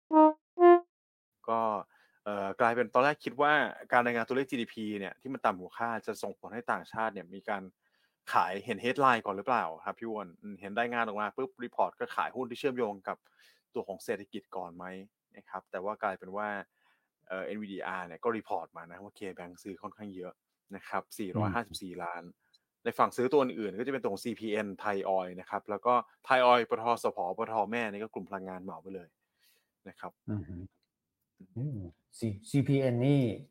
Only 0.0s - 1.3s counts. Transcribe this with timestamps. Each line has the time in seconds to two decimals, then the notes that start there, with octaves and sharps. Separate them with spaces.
0.13 D#4
0.60 F4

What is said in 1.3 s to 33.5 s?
ก็กลายเป็นตอนแรกคิดว่า การรายงานตัวเลข GDP เนี่ยที่มันต่ำกว่าคาดจะส่งผลให้ต่างชาติเนี่ยมีการ ขายเห็น headline ก่อนหรือเปล่าครับพี่วอน เห็นได้งานออกมาปุ๊บ report ก็ขายหุ้นที่เชื่อมโยงกับ ตัวของเศรษฐกิจก่อนไหมนะครับแต่ว่ากลายเป็นว่า เอ่อ NVDR เนี่ยก็ report มานะว่า KBANK ซื้อค่อนข้างเยอะ นะครับ 454 ล้าน ในฝั่งซื้อตัวอื่นก็จะเป็นตรง CPN ไทยออยนะครับ แล้วก็ ไทยออยปตทสพปตทแม่นี่ก็กลุ่มพลังงานเหมาไปเลยนะครับอืม CPN นี่